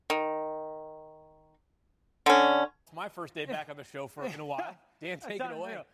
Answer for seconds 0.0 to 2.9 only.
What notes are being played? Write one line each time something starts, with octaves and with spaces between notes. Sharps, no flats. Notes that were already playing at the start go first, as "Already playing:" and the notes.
D#3
D3 C#4